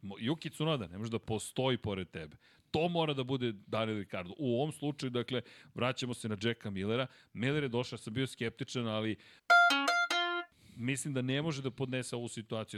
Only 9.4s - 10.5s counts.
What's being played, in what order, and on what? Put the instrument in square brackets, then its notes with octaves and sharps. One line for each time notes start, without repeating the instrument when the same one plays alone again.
[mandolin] F5
C#4
F5
F4